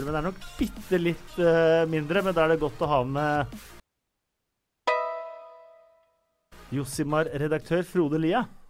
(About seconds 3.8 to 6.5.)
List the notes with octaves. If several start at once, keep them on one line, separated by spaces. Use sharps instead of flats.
B4 D#5 E5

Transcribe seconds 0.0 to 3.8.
Men det er nok bitte litt uh, mindre. Men da er det godt å ha med